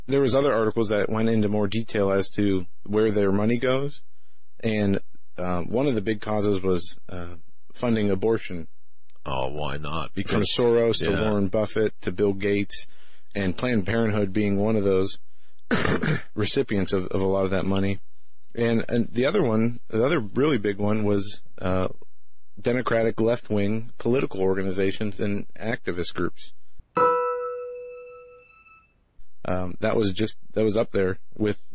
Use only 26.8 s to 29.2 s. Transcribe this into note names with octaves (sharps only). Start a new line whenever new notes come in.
B4 E6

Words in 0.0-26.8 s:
there was other articles that went into more detail as to where their money goes, and um, one of the big causes was uh, funding abortion Oh, why not? Because, from Soros to. Warren Buffett to Bill Gates, and Planned Parenthood being one of those recipients of, of a lot of that money. And, and the other one, the other really big one was uh, Democratic left-wing political organizations and activist groups.